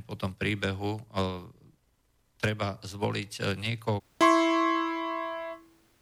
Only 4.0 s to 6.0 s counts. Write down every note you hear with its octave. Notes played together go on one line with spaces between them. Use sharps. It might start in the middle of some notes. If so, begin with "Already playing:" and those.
E4 C6 C#6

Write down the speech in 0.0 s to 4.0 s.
po tom príbehu, treba zvoliť niekoho,